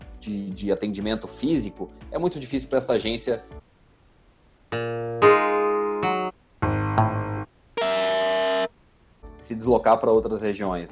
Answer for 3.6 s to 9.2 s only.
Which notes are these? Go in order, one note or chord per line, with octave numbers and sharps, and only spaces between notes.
A#2
G#3 D#4 F4
F#3
G#1
A2
A#4 E5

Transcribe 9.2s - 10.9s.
se deslocar para outras regiões.